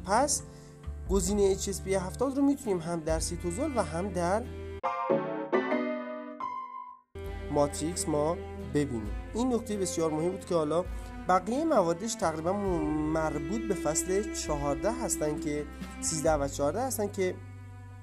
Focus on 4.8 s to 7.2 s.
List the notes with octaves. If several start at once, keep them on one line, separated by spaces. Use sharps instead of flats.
C5 F5 G#5 A#5 C6 D6
D#3 F#3 A3 C#4
A3 C4 F#4 D5 A#5 B6
B3 D4 D#5 C7
B5 C6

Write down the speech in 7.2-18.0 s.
ماتریکس ما ببینیم. این نکته بسیار مهم بود که حالا بقیه موادش تقریبا مربوط به فصل 14 هستن که 13 و 14 هستن که